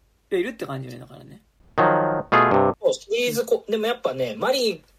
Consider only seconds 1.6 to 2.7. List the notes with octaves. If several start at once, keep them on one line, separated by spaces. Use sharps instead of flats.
D#3 F3 F#3
B2 A3 F4 G#4
G2 C3